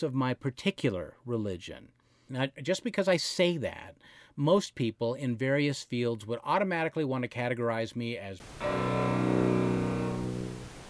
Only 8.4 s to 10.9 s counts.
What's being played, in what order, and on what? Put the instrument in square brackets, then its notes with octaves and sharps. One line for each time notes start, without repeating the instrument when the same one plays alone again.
[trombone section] B1 [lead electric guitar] D#3 D5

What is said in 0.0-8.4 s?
of my particular religion. Now, just because I say that, most people in various fields would automatically want to categorize me as